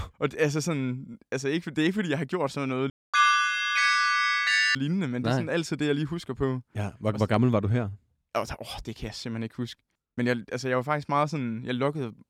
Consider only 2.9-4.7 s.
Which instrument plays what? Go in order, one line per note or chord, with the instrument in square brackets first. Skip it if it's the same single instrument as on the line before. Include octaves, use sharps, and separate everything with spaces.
[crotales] D6 F#6 G#6 C7 D#7 G7
G#6 B6 C#7 D#7
G#6 A6 B6 C#7 F7